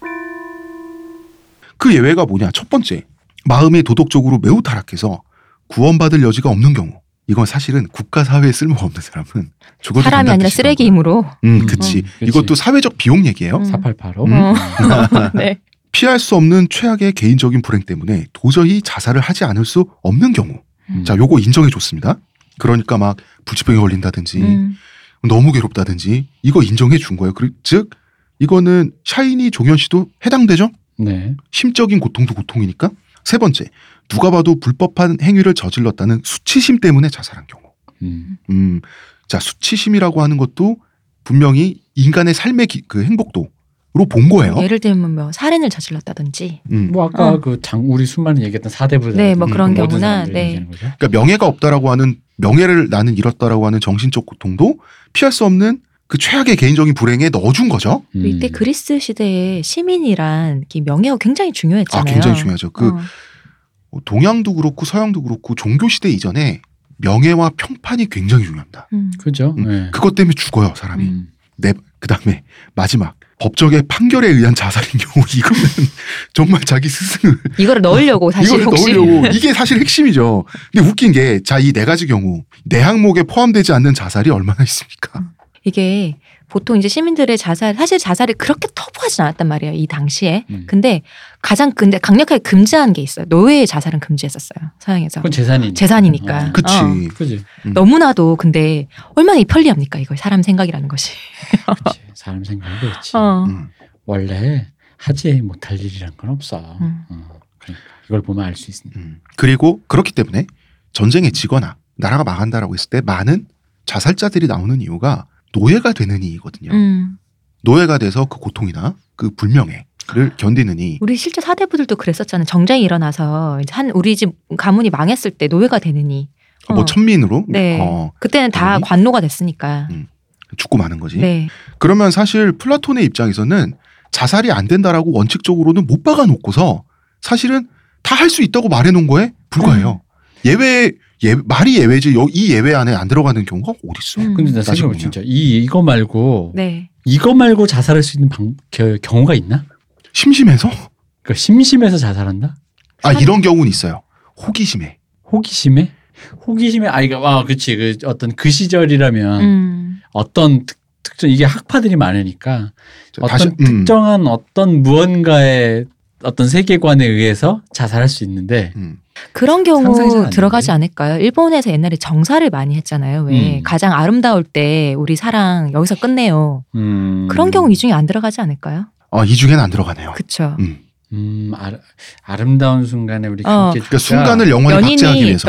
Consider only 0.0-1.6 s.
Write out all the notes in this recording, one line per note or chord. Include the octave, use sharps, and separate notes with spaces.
E4 F4 A6 D7